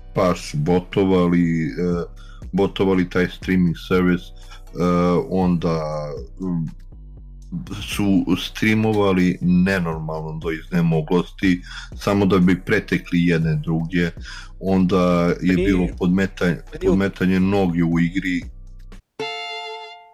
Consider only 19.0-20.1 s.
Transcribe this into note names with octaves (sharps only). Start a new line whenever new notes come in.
A4 F5